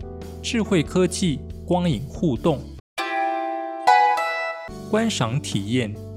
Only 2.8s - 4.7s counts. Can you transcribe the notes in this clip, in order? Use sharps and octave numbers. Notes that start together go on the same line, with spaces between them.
E4 F4 G4
B4 F#5 G#5 B5
E5